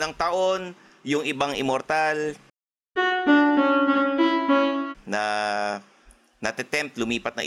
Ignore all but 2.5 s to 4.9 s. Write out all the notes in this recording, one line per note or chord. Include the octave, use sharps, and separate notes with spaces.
F#4
D4
C#4
C#4
E4
C#4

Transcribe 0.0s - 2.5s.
ng taon, yung ibang immortal